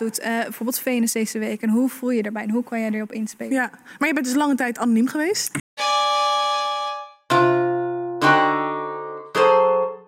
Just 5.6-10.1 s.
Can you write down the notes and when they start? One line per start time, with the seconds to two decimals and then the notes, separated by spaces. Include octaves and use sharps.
5.78 D5 G#5
7.30 C3 F4
8.21 D3 C4 D#4 F#4 G5
9.35 F#3 G#4 A4 C5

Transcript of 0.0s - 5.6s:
doet eh, bijvoorbeeld Venus deze week? En hoe voel je erbij? En hoe kan jij erop inspelen? Ja, maar je bent dus lange tijd anoniem geweest.